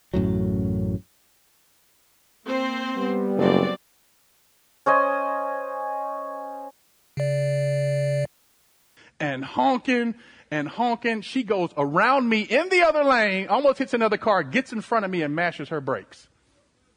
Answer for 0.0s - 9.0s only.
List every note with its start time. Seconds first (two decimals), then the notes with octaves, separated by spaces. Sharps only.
0.14 A1 F#2 A2 F#3
2.45 A#3 C4 C5
2.97 G3 B3
3.37 F#1 F#3 C4 D5
4.86 C#4 C5 D#5 G#5
7.17 C#3 D5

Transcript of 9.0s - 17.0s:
and honking and honking. She goes around me in the other lane, almost hits another car, gets in front of me and mashes her brakes.